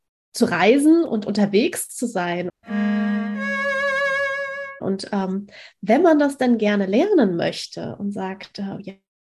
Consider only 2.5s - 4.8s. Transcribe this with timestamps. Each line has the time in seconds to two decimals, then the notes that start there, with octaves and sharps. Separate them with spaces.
2.67 G#3 A#3
3.37 C#5